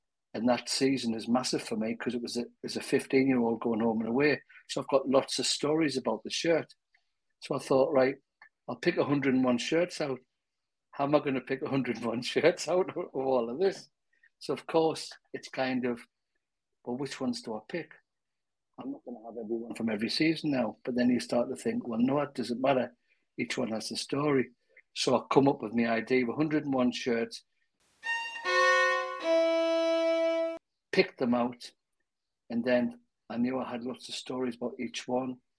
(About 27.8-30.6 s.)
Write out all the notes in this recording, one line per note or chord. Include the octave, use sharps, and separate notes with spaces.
A#5
F#4 C5
E4